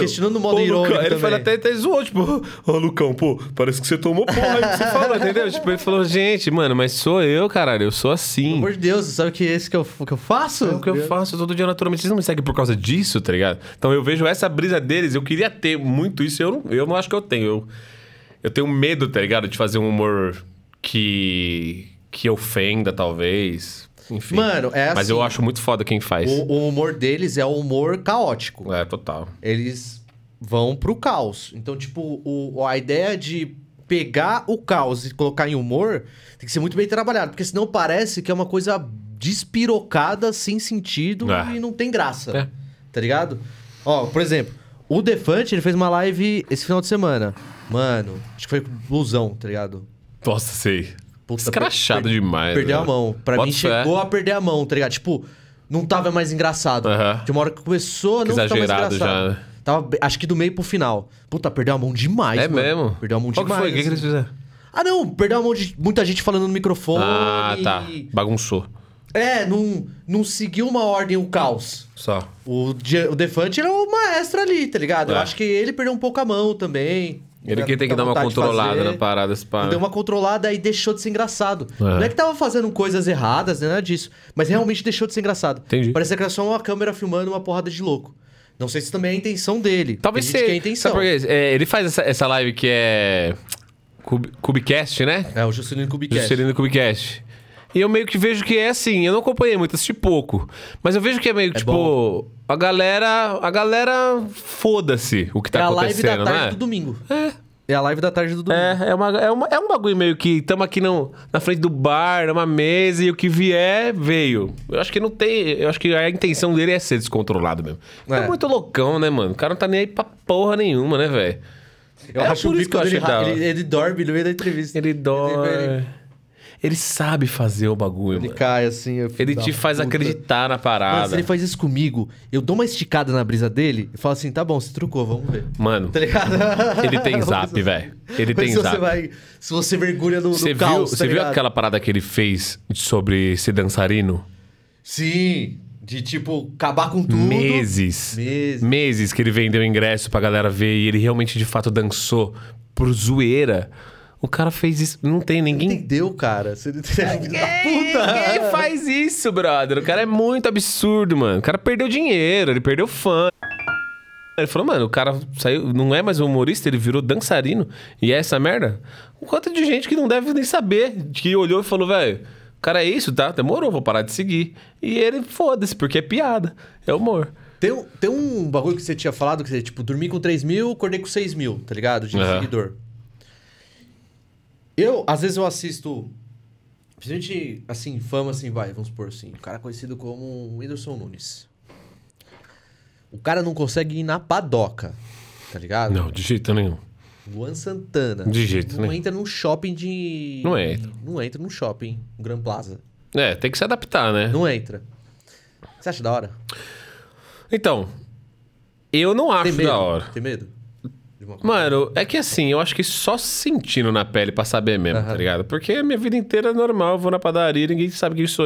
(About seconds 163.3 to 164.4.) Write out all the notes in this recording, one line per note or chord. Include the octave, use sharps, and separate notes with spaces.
G#6
E7
D7
F6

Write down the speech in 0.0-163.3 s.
Questionou no modo Ô, Lucão, irônico Ele falou até, até zoou, tipo, ô Lucão, pô, parece que você tomou porra aí que você falou, entendeu? Tipo, ele falou, gente, mano, mas sou eu, caralho, eu sou Pelo assim. amor de Deus, você sabe que esse que eu, que eu faço? É o que eu faço todo dia naturalmente. Vocês não me seguem por causa disso, tá ligado? Então eu vejo essa brisa deles, eu queria ter muito isso, eu não, eu não acho que eu tenho. Eu, eu tenho medo, tá ligado? De fazer um humor que. Que ofenda, talvez. Enfim. Mano, é Mas assim, eu acho muito foda quem faz. O, o humor deles é o humor caótico. É, total. Eles vão pro caos. Então, tipo, o, a ideia de pegar o caos e colocar em humor tem que ser muito bem trabalhado, porque senão parece que é uma coisa despirocada, sem sentido É. e não tem graça. É. Tá ligado? Ó, por exemplo, o Defante, ele fez uma live esse final de semana. Mano, acho que foi blusão, tá ligado? Nossa, sei. Puta, Escrachado per- demais. Perdeu né? a mão. Pra Bota mim fé. chegou a perder a mão, tá ligado? Tipo, não tava mais engraçado. Aham. Tinha uma hora que começou não ficar mais exagerado engraçado. já, né? Tava, acho que do meio pro final. Puta, perdeu a mão demais, É mano. mesmo? Perdeu a mão Qual demais. foi? O que, que eles fizeram? Ah, não, perdeu a mão de muita gente falando no microfone. Ah, tá. Bagunçou. É, não, não seguiu uma ordem, o caos. Só. O, o Defante era o maestro ali, tá ligado? Eu É. acho que ele perdeu um pouco a mão também. Ele que tem que dar uma controlada na parada. pá. Deu uma controlada e deixou de ser engraçado. É. Não é que tava fazendo coisas erradas, nem nada disso. Mas realmente deixou de ser engraçado. Entendi. Parecia que era só uma câmera filmando uma porrada de louco. Não sei se também é a intenção dele. Talvez seja. é a intenção. É, ele faz essa, essa live que é. Cub, Cubicast, né? É, o Juscelino Kubicast. Juscelino Cubicast. E eu meio que vejo que é assim, eu não acompanhei muito, assisti pouco. Mas eu vejo que é meio que, tipo, bom. a galera. A galera foda-se o que tá é a live acontecendo, da tarde é? do domingo. É. É a live da tarde do domingo. É, é, uma, é, uma, é um bagulho meio que estamos aqui no, na frente do bar, numa mesa, e o que vier, veio. Eu acho que não tem. Eu acho que a intenção dele é ser descontrolado mesmo. É, É. muito loucão, né, mano? O cara não tá nem aí pra porra nenhuma, né, velho? Eu É acho por o isso que eu ra- hora. Ele, ele dorme no meio da entrevista. Ele dói. Ele sabe fazer o bagulho, Ele mano. cai assim. eu Ele te faz puta. acreditar na Mano, se parada. ele faz isso comigo, eu dou uma esticada na brisa dele e falo assim: tá bom, você trucou, vamos ver. Mano, Tá ele tem zap, velho. Ele Mas tem se zap. Você vai, se você mergulha no, no Você viu, caos, tá você viu aquela parada que ele fez sobre ser dançarino? Sim, de tipo, acabar com tudo. Meses. Meses. Meses que ele vendeu ingresso pra galera ver e ele realmente de fato dançou por zoeira. O cara fez isso. Não tem ninguém. Entendeu, cara? Você filho da Quem, puta. quem faz isso, brother? O cara é muito absurdo, mano. O cara perdeu dinheiro, ele perdeu fã.